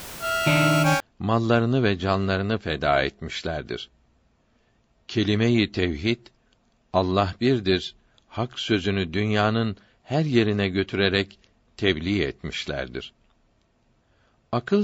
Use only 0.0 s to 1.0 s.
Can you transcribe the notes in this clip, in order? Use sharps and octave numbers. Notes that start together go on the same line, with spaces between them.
E5 F6
D#3 D4 D#4
C#4 G5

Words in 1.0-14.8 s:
mallarını ve canlarını feda etmişlerdir. Kelime-i tevhid Allah birdir hak sözünü dünyanın her yerine götürerek tebliğ etmişlerdir. Akıl